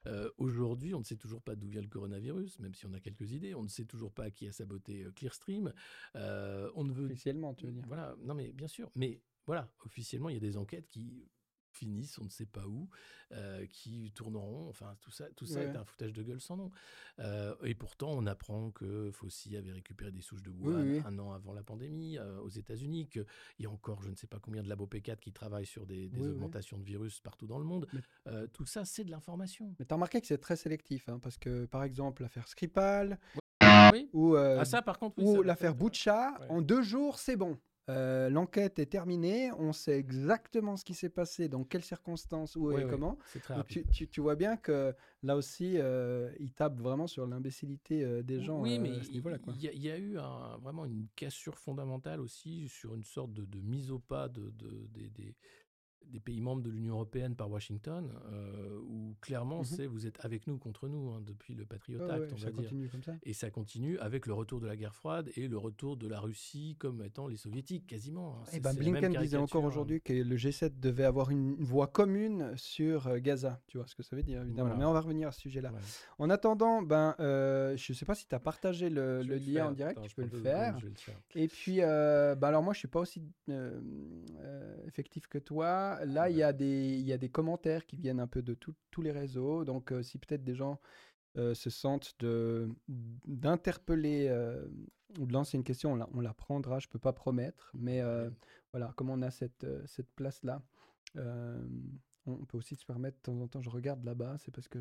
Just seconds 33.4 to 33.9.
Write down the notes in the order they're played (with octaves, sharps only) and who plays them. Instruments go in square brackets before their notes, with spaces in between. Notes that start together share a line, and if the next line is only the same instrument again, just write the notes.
[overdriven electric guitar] G#2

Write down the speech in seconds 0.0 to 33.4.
Aujourd'hui, on ne sait toujours pas d'où vient le coronavirus, même si on a quelques idées. On ne sait toujours pas qui a saboté Clearstream. On ne veut. Officiellement, tu veux dire. Voilà, non mais bien sûr. Mais voilà, officiellement, il y a des enquêtes qui finissent, on ne sait pas où, euh, qui tourneront. Enfin, tout ça, tout ça Ouais. est un foutage de gueule sans nom. Euh, et pourtant, on apprend que Fauci avait récupéré des souches de Wuhan Oui, oui. un an avant la pandémie euh, aux États-Unis, qu'il y a encore je ne sais pas combien de labos P4 qui travaillent sur des, des Oui, oui. augmentations de virus partout dans le monde. Mais- tout ça, c'est de l'information. Mais tu as remarqué que c'est très sélectif, hein, parce que par exemple, l'affaire Skripal